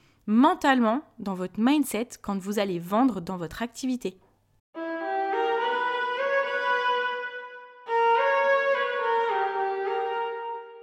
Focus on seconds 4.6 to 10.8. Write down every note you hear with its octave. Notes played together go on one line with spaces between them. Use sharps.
E4
G4
A#4
B4
C#5
B4
A#4
C#5
B4
A#4
G4
G4
A#4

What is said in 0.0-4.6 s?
mentalement dans votre mindset quand vous allez vendre dans votre activité.